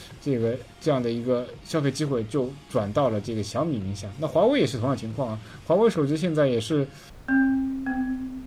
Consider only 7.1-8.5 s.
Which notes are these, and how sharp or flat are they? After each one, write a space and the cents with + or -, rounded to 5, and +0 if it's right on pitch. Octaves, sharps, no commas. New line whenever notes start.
C4 +35
C4 -20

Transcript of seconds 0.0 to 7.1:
这个这样的一个消费机会就转到了这个小米名下。那华为也是同样情况啊，华为手机现在也是